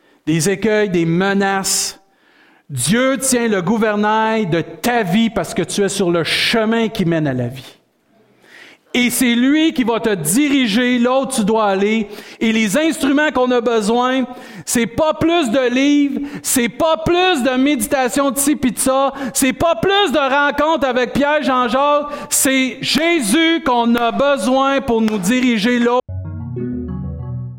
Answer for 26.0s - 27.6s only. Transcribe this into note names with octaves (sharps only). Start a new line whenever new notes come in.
F#2
D#3 A#3
B2
G#3 B3 F#4
D#2
C#3 F#3
E2
B2 F#3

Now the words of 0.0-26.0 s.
des écueils, des menaces, Dieu tient le gouvernail de ta vie parce que tu es sur le chemin qui mène à la vie. Et c'est lui qui va te diriger là où tu dois aller. Et les instruments qu'on a besoin, c'est pas plus de livres, c'est pas plus de méditation de ci ça, c'est pas plus de rencontres avec Pierre Jean-Jacques, c'est Jésus qu'on a besoin pour nous diriger là